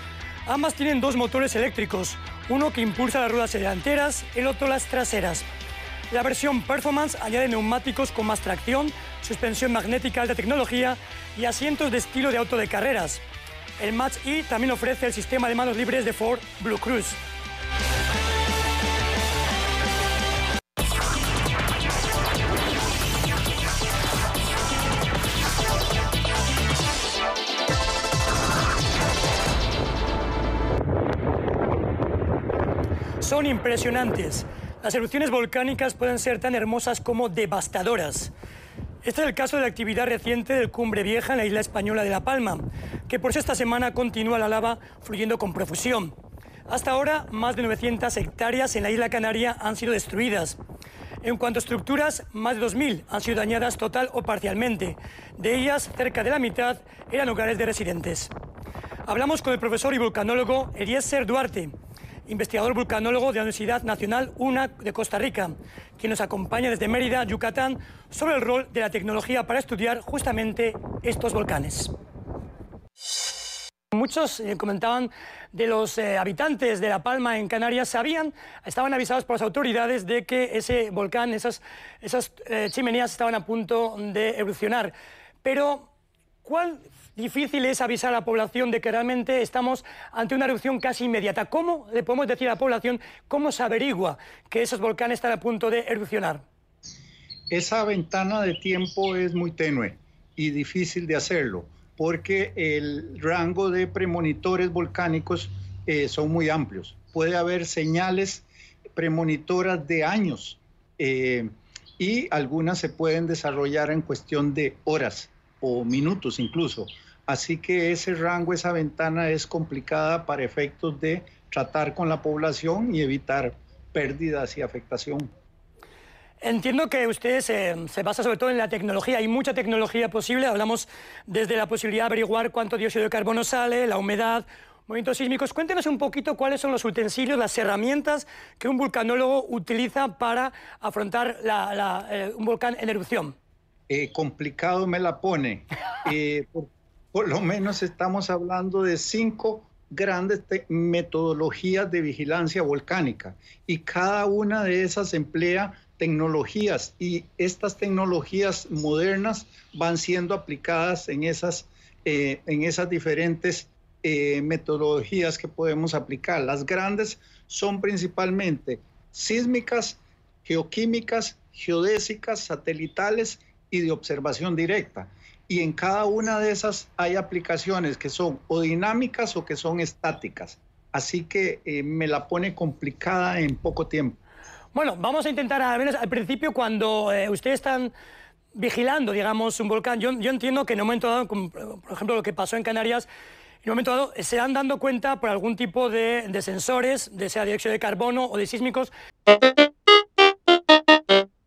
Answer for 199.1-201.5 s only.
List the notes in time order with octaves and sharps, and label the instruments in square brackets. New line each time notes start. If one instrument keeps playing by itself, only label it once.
[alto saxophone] G#3
C4
D4
G#4
G4
F4
D#4
D#4
G3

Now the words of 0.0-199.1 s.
Ambas tienen dos motores eléctricos, uno que impulsa las ruedas delanteras, el otro las traseras. La versión Performance añade neumáticos con más tracción, suspensión magnética alta tecnología y asientos de estilo de auto de carreras. El Match E también ofrece el sistema de manos libres de Ford Blue Cruise. Son impresionantes. Las erupciones volcánicas pueden ser tan hermosas como devastadoras. Este es el caso de la actividad reciente del Cumbre Vieja en la isla española de La Palma, que por esta semana continúa la lava fluyendo con profusión. Hasta ahora, más de 900 hectáreas en la isla canaria han sido destruidas. En cuanto a estructuras, más de 2.000 han sido dañadas total o parcialmente. De ellas, cerca de la mitad eran hogares de residentes. Hablamos con el profesor y volcanólogo Eliezer Duarte, investigador vulcanólogo de la Universidad Nacional UNA de Costa Rica, quien nos acompaña desde Mérida, Yucatán, sobre el rol de la tecnología para estudiar justamente estos volcanes. Muchos eh, comentaban de los eh, habitantes de La Palma en Canarias, sabían, estaban avisados por las autoridades de que ese volcán, esas, esas eh, chimeneas estaban a punto de erupcionar. Pero ¿Cuál difícil es avisar a la población de que realmente estamos ante una erupción casi inmediata? ¿Cómo le podemos decir a la población cómo se averigua que esos volcanes están a punto de erupcionar? Esa ventana de tiempo es muy tenue y difícil de hacerlo porque el rango de premonitores volcánicos eh, son muy amplios. Puede haber señales premonitoras de años eh, y algunas se pueden desarrollar en cuestión de horas o minutos incluso. Así que ese rango, esa ventana es complicada para efectos de tratar con la población y evitar pérdidas y afectación. Entiendo que usted se, se, basa sobre todo en la tecnología. Hay mucha tecnología posible. Hablamos desde la posibilidad de averiguar cuánto dióxido de carbono sale, la humedad, movimientos sísmicos. Cuéntenos un poquito cuáles son los utensilios, las herramientas que un vulcanólogo utiliza para afrontar eh, un volcán en erupción. Eh, complicado me la pone. Eh, por, lo menos estamos hablando de cinco grandes metodologías de vigilancia volcánica y cada una de esas emplea tecnologías y estas tecnologías modernas van siendo aplicadas en esas, eh, en esas diferentes metodologías que podemos aplicar. Las grandes son principalmente sísmicas, geoquímicas, geodésicas, satelitales y de observación directa. Y en cada una de esas hay aplicaciones que son o dinámicas o que son estáticas. Así que eh, me la pone complicada en poco tiempo. Bueno, vamos a intentar, a ver, al principio, cuando eh, ustedes están vigilando, digamos, un volcán, yo, yo entiendo que en un momento dado, por ejemplo, lo que pasó en Canarias, en un momento dado se han dando cuenta por algún tipo de, sensores, de sea dióxido de carbono o de sísmicos,